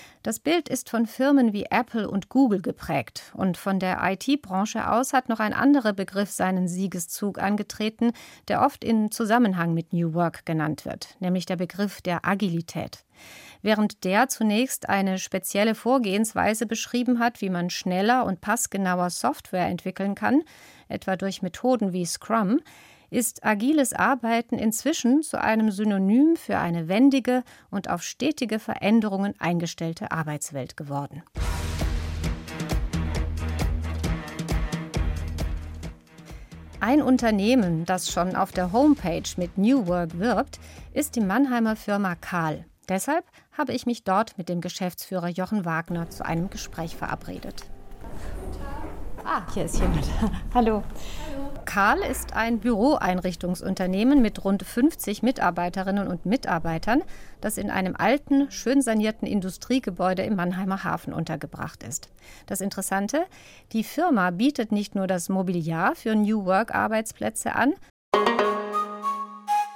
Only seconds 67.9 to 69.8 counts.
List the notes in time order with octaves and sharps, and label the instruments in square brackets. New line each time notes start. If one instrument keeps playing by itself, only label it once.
[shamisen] G#3 [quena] C#6
[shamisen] A#3
G#3
[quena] C#6
D#6
C#6
G#5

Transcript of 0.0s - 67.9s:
Das Bild ist von Firmen wie Apple und Google geprägt und von der IT-Branche aus hat noch ein anderer Begriff seinen Siegeszug angetreten, der oft in Zusammenhang mit New Work genannt wird, nämlich der Begriff der Agilität. Während der zunächst eine spezielle Vorgehensweise beschrieben hat, wie man schneller und passgenauer Software entwickeln kann, etwa durch Methoden wie Scrum, ist agiles Arbeiten inzwischen zu einem Synonym für eine wendige und auf stetige Veränderungen eingestellte Arbeitswelt geworden. Ein Unternehmen, das schon auf der Homepage mit New Work wirbt, ist die Mannheimer Firma Karl. Deshalb habe ich mich dort mit dem Geschäftsführer Jochen Wagner zu einem Gespräch verabredet. Ah, hier ist jemand. Hallo. Karl ist ein Büroeinrichtungsunternehmen mit rund 50 Mitarbeiterinnen und Mitarbeitern, das in einem alten, schön sanierten Industriegebäude im Mannheimer Hafen untergebracht ist. Das Interessante, die Firma bietet nicht nur das Mobiliar für New Work Arbeitsplätze an,